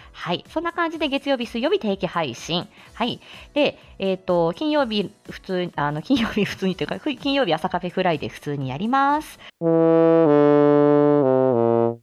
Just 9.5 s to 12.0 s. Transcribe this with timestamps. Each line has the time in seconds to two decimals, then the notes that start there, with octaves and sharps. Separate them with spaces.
9.63 E3
10.26 D3
11.23 C3
11.54 A#2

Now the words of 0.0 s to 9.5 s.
はい。そんな感じで月曜日、水曜日定期配信。はい。で、えっ、ー、と、金曜日、普通、あの、金曜日普通にというか、金曜日朝カフェフライデー普通にやります。